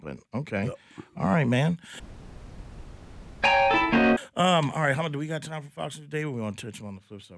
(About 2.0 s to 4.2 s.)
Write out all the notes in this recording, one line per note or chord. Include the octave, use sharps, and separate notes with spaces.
C#5 G5 G#5 A#5
E4 A4
A#3 C#4 F#4 C5 D#5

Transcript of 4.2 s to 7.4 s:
Um, all right, how much do we got time for Fox today? We want to touch them on the flip side.